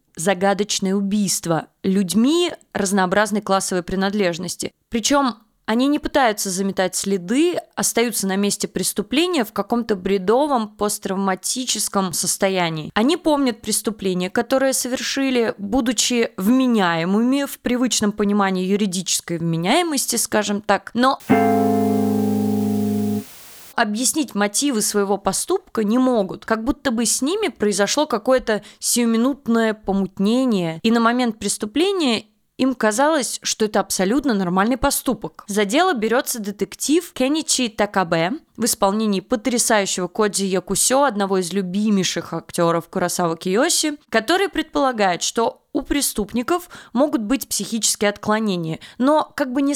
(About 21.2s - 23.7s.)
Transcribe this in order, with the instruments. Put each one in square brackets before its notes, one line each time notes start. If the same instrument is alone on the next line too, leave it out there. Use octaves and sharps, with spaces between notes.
[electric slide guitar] G#2 C4 A4 F5